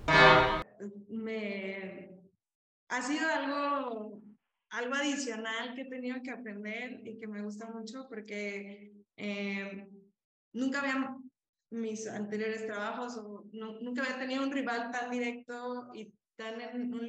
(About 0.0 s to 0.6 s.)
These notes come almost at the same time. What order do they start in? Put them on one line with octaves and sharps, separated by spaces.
D#3 G3 B2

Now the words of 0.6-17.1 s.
me ha sido algo, algo adicional que he tenido que aprender y que me gusta mucho porque eh, nunca había mis anteriores trabajos o nunca había tenido un rival tan directo y tan en un